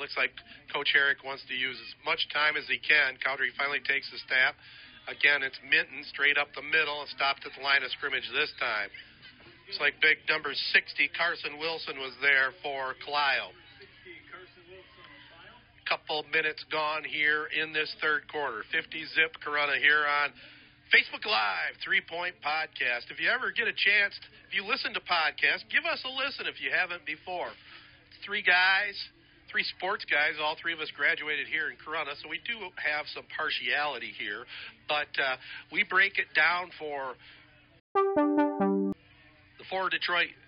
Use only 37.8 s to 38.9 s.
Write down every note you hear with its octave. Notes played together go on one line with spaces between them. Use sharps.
G4
D4
D4
G3